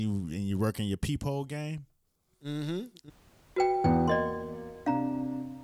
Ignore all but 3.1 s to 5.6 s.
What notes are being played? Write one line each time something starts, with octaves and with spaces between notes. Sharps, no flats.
F#4 B4 G5
E2 B3 G5
A#3 D5 D#5 C6
C3 D4 F5 A#5